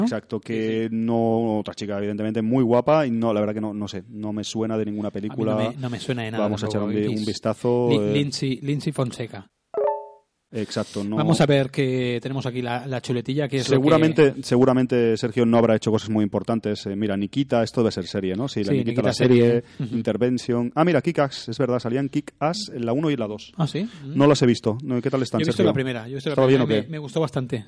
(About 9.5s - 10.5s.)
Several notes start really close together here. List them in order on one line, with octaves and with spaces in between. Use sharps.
E5 G#4 C#5 D5 A5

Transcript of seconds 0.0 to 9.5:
Exacto, que no, otra chica evidentemente muy guapa y no, la verdad que no, no sé, no me suena de ninguna película. no, me, no me suena de nada. Vamos a echar un, vistazo. Eh, Lindsay, Lindsay Fonseca.